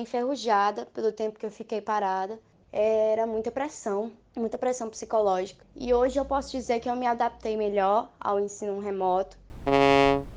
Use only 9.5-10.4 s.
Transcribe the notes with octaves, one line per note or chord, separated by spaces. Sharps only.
C#3